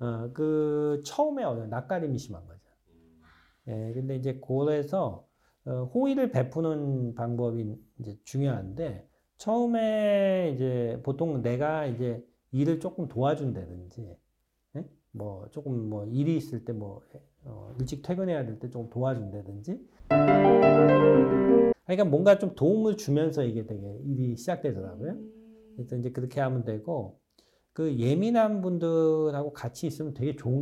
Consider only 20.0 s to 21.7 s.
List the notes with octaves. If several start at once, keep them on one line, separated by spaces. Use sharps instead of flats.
D3 E5
G3 F5
A#3 G5
D3 E5
A#4
D3
C5
G3 A#4
C3
G3
A#3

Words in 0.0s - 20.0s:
어, 그 처음에 낯가림이 심한 거죠. 예, 근데 이제 그래서 어, 호의를 베푸는 방법이 이제 중요한데 처음에 이제 보통 내가 이제 일을 조금 도와준다든지, 예? 뭐 조금 뭐 일이 있을 때뭐 어, 일찍 퇴근해야 될때 조금 도와준다든지,